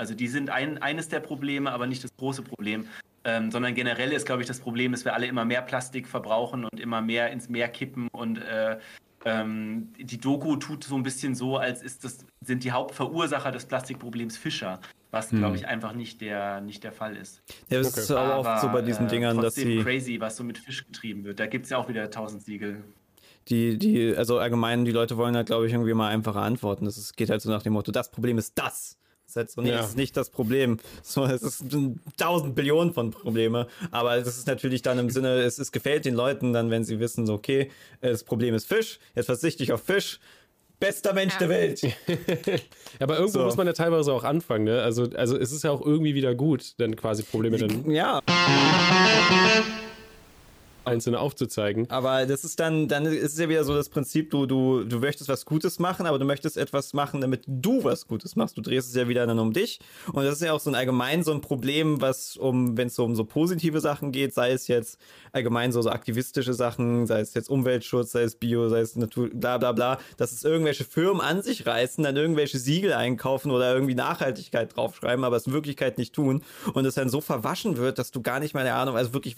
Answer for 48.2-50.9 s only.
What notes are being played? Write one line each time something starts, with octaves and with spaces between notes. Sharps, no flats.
F3
C#3
F3
D#3
F#3
F3
F#3
A3
D#3
F3
F#3
A3